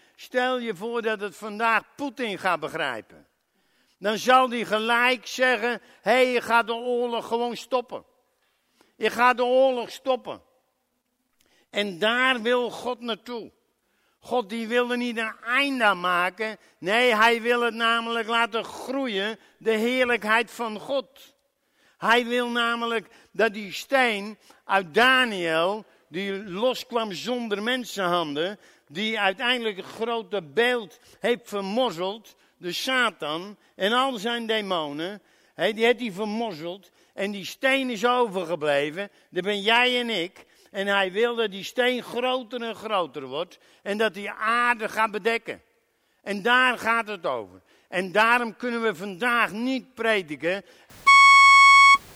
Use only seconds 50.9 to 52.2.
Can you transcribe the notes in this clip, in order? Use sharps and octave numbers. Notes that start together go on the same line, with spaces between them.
C#6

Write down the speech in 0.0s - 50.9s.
Stel je voor dat het vandaag Poetin gaat begrijpen. Dan zal die gelijk zeggen: hé, je gaat de oorlog gewoon stoppen. Je gaat de oorlog stoppen. En daar wil God naartoe. God die wil er niet een einde aan maken. Nee, hij wil het namelijk laten groeien, de heerlijkheid van God. Hij wil namelijk dat die steen uit Daniel, die loskwam zonder mensenhanden, die uiteindelijk het grote beeld heeft vermorzeld, de Satan en al zijn demonen, die heeft hij vermorzeld. En die steen is overgebleven, dat ben jij en ik. En hij wil dat die steen groter en groter wordt. En dat die aarde gaat bedekken. En daar gaat het over. En daarom kunnen we vandaag niet prediken